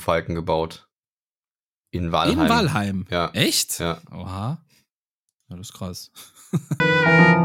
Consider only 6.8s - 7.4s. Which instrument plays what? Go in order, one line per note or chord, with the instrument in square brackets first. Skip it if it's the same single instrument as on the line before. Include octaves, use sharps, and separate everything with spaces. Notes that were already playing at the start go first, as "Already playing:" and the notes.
Already playing: [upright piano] D#3 F3 [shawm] B4
[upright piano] E3 [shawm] A#4
[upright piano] F3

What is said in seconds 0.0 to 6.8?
Falken gebaut. In Walheim. In Walheim. Ja. Echt? Ja. Oha. Ja, das ist krass.